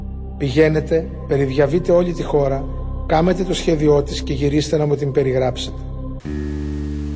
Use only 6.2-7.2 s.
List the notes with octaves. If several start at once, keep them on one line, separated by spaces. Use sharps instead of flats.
D2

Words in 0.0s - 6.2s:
Πηγαίνετε, περιδιαβείτε όλη τη χώρα, κάμετε το σχέδιό της και γυρίστε να μου την περιγράψετε